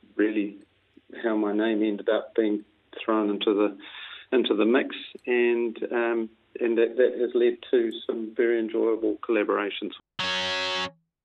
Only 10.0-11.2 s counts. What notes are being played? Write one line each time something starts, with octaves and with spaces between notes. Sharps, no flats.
F#3 C#4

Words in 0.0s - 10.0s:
really how my name ended up being thrown into the into the mix, and um, and that, that has led to some very enjoyable collaborations